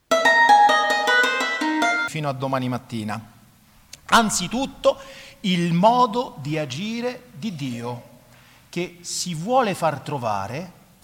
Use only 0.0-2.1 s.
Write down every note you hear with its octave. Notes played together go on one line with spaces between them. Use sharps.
E5
A#5
G#5
D#5
D#5
B4
C5
E5
D#4
F5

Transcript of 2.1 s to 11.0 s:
fino a domani mattina. Anzitutto il modo di agire di Dio che si vuole far trovare,